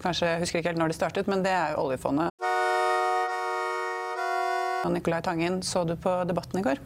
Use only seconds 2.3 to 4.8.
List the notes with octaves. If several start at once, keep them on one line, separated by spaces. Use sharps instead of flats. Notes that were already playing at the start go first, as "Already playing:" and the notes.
F#4 A#4 D#5 F#5
F#4 A#4 D#5 F#5
F#4 B4 F5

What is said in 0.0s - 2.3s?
kanskje, jeg husker ikke helt når det startet, men det er jo oljefondet.